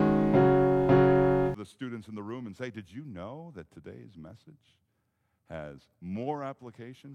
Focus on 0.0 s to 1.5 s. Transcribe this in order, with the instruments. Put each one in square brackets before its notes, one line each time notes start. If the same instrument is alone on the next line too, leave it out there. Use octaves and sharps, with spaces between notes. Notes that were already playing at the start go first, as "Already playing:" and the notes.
Already playing: [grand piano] D#3 G#3 C#4 F#4
C#3 F#3 C#4 F#4
C#3 F#3 C#4 F#4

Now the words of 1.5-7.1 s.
the students in the room and say, Did you know that today's message has more application